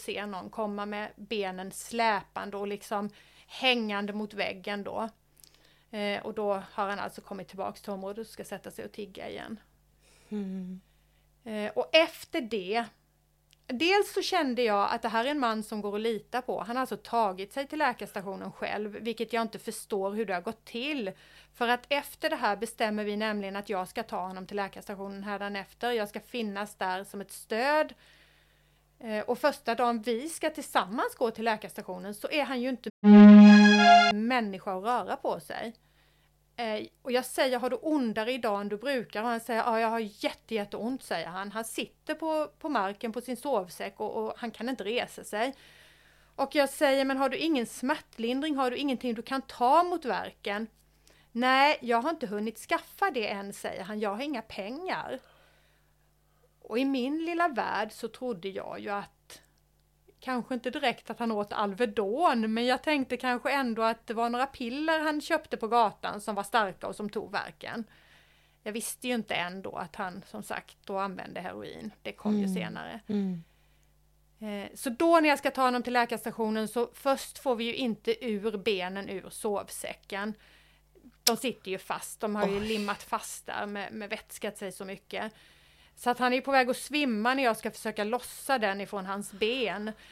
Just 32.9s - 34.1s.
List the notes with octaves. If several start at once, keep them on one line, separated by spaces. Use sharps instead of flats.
G#3
G#5
F5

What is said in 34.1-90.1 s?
människa att röra på sig. Eh, och jag säger, har du ondare idag än du brukar? Och han säger, ja jag har jätte, jätteont, säger han. Han sitter på, på marken på sin sovsäck och, och, han kan inte resa sig. Och jag säger, men har du ingen smärtlindring? Har du ingenting du kan ta mot verken? Nej, jag har inte hunnit skaffa det än, säger han. Jag har inga pengar. Och i min lilla värld så trodde jag ju att kanske inte direkt att han åt Alvedon, men jag tänkte kanske ändå att det var några piller han köpte på gatan som var starka och som tog verken. Jag visste ju inte ändå att han som sagt då använde heroin. Det kom mm. ju senare. Mm. Eh, så då när jag ska ta honom till läkarstationen så först får vi ju inte ur benen ur sovsäcken. De sitter ju fast, de har ju Oj. limmat fast där med, med vätskat sig så mycket. Så att han är på väg att svimma när jag ska försöka lossa den ifrån hans ben.